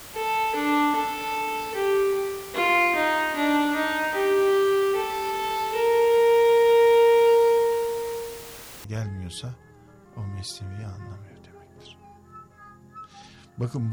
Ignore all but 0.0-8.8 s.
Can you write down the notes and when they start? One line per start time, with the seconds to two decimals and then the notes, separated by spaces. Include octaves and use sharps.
0.15 A4
0.56 D4
0.96 A4
1.75 G4
2.55 F4
2.96 D#4
3.36 D4
3.76 D#4
4.15 G4
4.96 A4
5.76 A#4